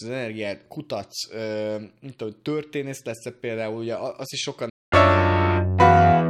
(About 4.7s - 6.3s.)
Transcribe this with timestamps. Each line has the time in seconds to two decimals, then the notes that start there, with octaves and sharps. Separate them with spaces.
4.93 F#2 D4 F4 C#5 D#5 E5
5.80 E2 F#4 B4 F5